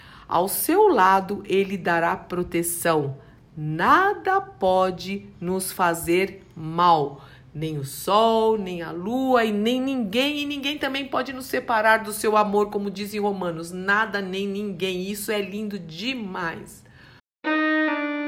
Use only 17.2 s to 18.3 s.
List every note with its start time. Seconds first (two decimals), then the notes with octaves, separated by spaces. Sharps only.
17.45 D#4
17.88 D4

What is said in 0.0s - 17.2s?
Ao seu lado ele dará proteção. Nada pode nos fazer mal. Nem o sol, nem a lua, e nem ninguém, e ninguém também pode nos separar do seu amor, como dizem Romanos. Nada nem ninguém. Isso é lindo demais.